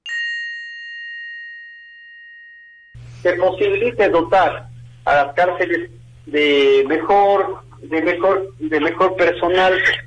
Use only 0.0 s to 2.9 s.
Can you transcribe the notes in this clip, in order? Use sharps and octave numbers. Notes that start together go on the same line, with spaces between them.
A#6 F7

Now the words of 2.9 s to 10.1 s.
que posibilite dotar a las cárceles de mejor, de mejor, de mejor personal